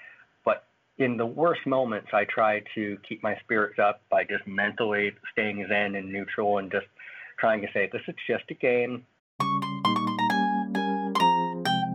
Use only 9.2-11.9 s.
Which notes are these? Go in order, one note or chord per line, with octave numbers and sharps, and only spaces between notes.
C#3 G3 C#4 C#6
C6
A#2 G3 A#3 D#4 C6
C#6
C6
A#5
G3 A#3 C#4 G#5
G3 C#4 G4 A#4 G#5
C6
F3 C4 F4 G#4 C5 A#5
C3 F3 G#3 C4 G5